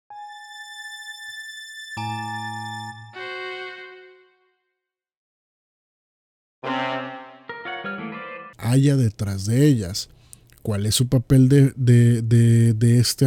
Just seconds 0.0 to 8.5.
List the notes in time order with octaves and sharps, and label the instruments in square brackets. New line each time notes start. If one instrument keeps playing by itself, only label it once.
[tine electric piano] G#5 [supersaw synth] A6
[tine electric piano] A2 [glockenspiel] G#5 A#5 D6
[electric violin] F#4 C5
[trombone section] C3 [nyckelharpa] C4 C#4
[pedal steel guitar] A#4
F4 C#5 F#5
G3 B4 C#5 F6
E3 A3 A#3
B4 C5 D5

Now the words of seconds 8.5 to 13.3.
haya detrás de ellas. ¿Cuál es su papel de, de este